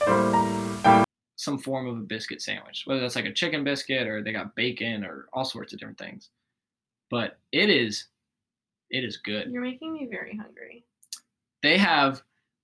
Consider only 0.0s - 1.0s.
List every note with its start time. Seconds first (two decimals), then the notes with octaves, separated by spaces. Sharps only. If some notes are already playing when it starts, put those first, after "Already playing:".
0.01 D5
0.06 A2 G3 A#3 C5
0.33 A#5
0.84 A2 G3 A#3 G5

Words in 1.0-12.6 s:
some form of a biscuit sandwich, whether that's like a chicken biscuit or they got bacon or all sorts of different things. But it is, it is good. You're making me very hungry. They have